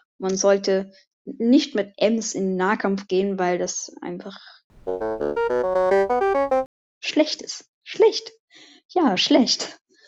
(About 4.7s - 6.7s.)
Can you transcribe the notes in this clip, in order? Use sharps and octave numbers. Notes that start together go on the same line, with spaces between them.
F#2
A2
D2
A#4
B2
F#3
F#3
G3
B3
G4
C#4
C4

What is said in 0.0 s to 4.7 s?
Man sollte nicht mit Ems in den Nahkampf gehen, weil das einfach